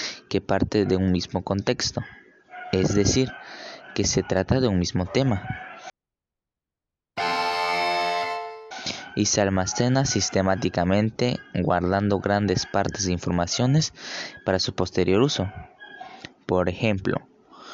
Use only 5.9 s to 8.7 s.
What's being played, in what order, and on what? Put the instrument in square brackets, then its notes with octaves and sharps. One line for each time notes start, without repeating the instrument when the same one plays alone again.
[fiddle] A4 C6 [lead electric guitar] F5 G5